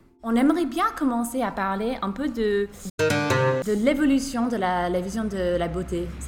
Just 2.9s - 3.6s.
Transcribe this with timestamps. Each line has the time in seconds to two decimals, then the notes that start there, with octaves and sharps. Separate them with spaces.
2.99 D#3
3.10 D3
3.30 C3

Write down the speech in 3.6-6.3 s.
l'évolution de la, vision de la beauté.